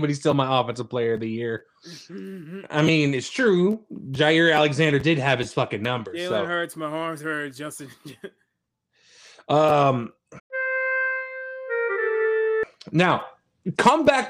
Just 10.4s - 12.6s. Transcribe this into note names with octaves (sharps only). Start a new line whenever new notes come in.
C5
A#4
G4
A4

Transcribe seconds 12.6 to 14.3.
now, comeback